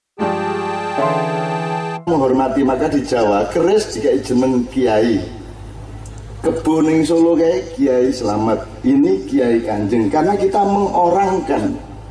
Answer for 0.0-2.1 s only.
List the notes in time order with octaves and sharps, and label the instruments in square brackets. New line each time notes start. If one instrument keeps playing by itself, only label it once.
[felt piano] G2 F3 G#3 [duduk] G4 [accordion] G#4 G5 A5
[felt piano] D3 C#4 [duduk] E3 [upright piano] E5 F5 C6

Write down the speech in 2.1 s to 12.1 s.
menghormati maka di Jawa keris jika jeneng kiai keboning Solo kayak kiai selamat. Ini kiai kanjeng karena kita mengorangkan